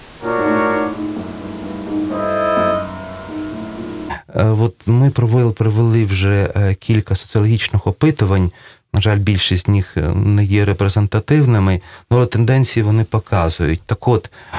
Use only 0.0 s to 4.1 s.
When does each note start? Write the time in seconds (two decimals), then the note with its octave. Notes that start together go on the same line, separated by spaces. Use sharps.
0.22 A#2 D4 F#4 A#4 C#5
0.38 G#2
0.46 A2
0.69 G#2
0.93 G#2
1.16 F#2
1.39 G2
1.63 G2
1.87 G#2
2.11 G2 E4 A4 C5 D#5
2.57 F#2
3.28 G#2
3.52 A2
3.75 A#2